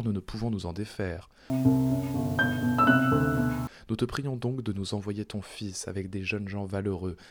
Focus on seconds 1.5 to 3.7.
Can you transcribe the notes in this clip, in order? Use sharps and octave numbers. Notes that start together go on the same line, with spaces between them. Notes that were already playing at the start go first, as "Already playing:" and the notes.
Already playing: C3
C2
F#2
G1
B2 G6
B2
E6
C3 F#6
D2
B2